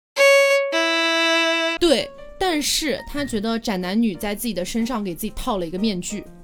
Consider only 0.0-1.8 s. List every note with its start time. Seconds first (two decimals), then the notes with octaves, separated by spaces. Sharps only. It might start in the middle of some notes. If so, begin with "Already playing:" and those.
0.16 C#5
0.72 E4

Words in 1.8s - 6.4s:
对，但是他觉得斩男女在自己的身上给自己套了一个面具，